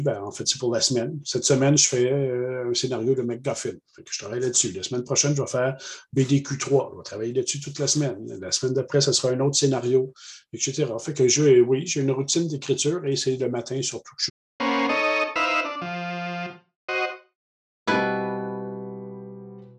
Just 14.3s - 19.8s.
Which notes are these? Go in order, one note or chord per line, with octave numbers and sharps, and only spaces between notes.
A#3 B3 C#4 C5
D#4 A4 C#5 D#5
D#4 E4 B4 C5 E5 F5
D4
F3
F#4 C5 D#5
B2 G3 B3 C4 E4 B4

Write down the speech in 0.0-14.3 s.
Ben, en fait, c'est pour la semaine. Cette semaine, je fais euh, un scénario de McGuffin. Fait que je travaille là-dessus. La semaine prochaine, je vais faire BDQ3. Je vais travailler là-dessus toute la semaine. La semaine d'après, ce sera un autre scénario, etc. Fait que je, oui, j'ai une routine d'écriture et c'est le matin surtout que je